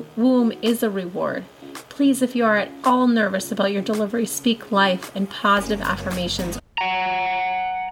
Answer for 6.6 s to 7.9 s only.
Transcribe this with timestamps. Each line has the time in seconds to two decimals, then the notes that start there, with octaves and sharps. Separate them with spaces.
6.78 F#5 A#5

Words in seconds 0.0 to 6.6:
womb is a reward. Please, if you are at all nervous about your delivery, speak life and positive affirmations